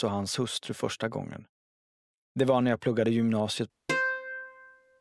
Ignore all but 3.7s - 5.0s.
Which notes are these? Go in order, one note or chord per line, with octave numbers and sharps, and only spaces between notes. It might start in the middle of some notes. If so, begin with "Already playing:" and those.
C5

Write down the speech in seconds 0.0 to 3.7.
och hans hustru första gången. Det var när jag pluggade gymnasiet